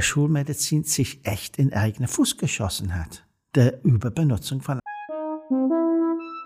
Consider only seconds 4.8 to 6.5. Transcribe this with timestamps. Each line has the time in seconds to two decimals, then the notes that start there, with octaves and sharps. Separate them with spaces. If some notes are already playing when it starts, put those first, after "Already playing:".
4.86 G#5
5.09 D#4
5.50 C4
5.70 E4
6.00 E4
6.19 E6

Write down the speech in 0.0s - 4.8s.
Schulmedizin sich echt in eigene Fuß geschossen hat. Der Überbenutzung von